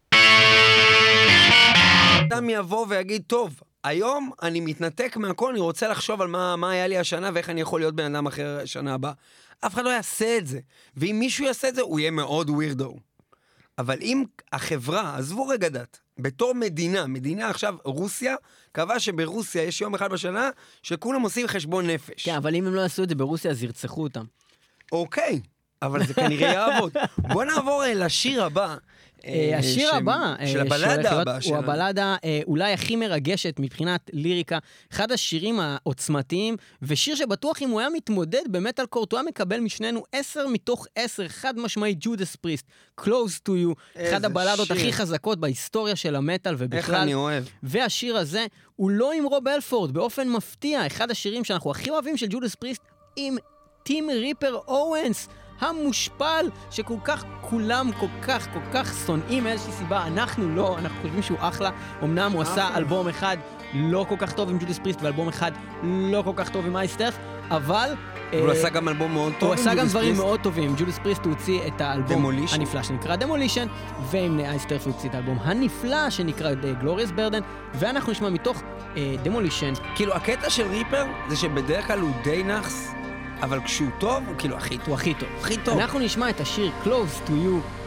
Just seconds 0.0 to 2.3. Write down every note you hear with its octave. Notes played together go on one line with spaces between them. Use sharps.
A3 C#5
G2 F4
A#3 F#5
F#2 F3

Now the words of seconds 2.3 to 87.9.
אדם יבוא ויגיד, טוב, היום אני מתנתק מהכל, אני רוצה לחשוב על מה, מה היה לי השנה ואיך אני יכול להיות בן אדם אחר שנה הבאה. אף אחד לא יעשה את זה. ואם מישהו יעשה את זה, הוא יהיה מאוד ווירדו. אבל אם החברה, עזבו רגע דת, בתור מדינה, מדינה עכשיו, רוסיה, קבעה שברוסיה יש יום אחד בשנה שכולם עושים חשבון נפש. כן, אבל אם הם לא יעשו את זה ברוסיה, אז ירצחו אותם. אוקיי, אבל זה כנראה יעבוד. בוא נעבור אה, לשיר הבא. אה, אה, השיר הבא, של הבלדה הבאה הוא שלנו. הבלדה אה, אולי הכי מרגשת מבחינת ליריקה, אחד השירים העוצמתיים, ושיר שבטוח אם הוא היה מתמודד במטאל קורט, הוא היה מקבל משנינו 10 מתוך 10, חד משמעית ג'ודס פריסט, Close to you, אחד הבלדות שיר. הכי חזקות בהיסטוריה של המטאל איך ובכלל. אני אוהב. והשיר הזה הוא לא עם רוב אלפורד, באופן מפתיע, אחד השירים שאנחנו הכי אוהבים של ג'ודס פריסט, עם טים ריפר אורנס, המושפל, שכל כך, כולם כל כך, כל כך שונאים מאיזושהי סיבה, אנחנו לא, אנחנו חושבים שהוא אחלה, אמנם הוא עשה אלבום אחד לא כל כך טוב עם ג'ודס פריסט, ואלבום אחד לא כל כך טוב עם אייסטרף, אבל... הוא אה, עשה גם אלבום מאוד טוב. הוא עם עשה גם דברים פריסט. מאוד טובים, ג'ודס פריסט הוא הוציא את האלבום. הנפלא שנקרא דמולישן, ועם אייסטרף הוא הוציא את האלבום הנפלא שנקרא גלוריאס ברדן, ואנחנו נשמע מתוך דמולישן, כאילו, הקטע של ריפר זה שבדרך כלל הוא די נאחס, אבל כשהוא טוב, הוא כאילו הכי טוב. הוא הכי טוב. הכי טוב. אנחנו נשמע את השיר Close to You,